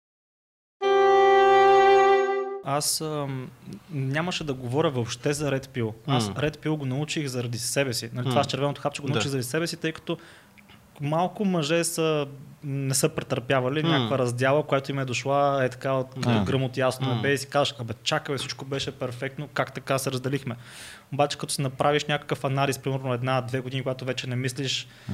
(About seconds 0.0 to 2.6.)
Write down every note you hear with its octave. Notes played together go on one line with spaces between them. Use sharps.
C4 F#4 G4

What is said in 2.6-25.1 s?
Аз ам, нямаше да говоря въобще за Red Pill. Аз М. Red Pill го научих заради себе си. Нали, това с червеното хапче го научих Да. заради себе си, тъй като малко мъже са, не са претърпявали М. някаква раздяла, която им е дошла е така от Да. гръм от ясно М. небе и си кажеш, абе чакай, всичко беше перфектно, как така се разделихме. Обаче като си направиш някакъв анализ, примерно една-две години, когато вече не мислиш